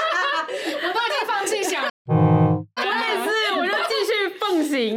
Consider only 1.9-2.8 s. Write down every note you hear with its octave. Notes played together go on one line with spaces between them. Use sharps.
G#2 B2 D#3 E3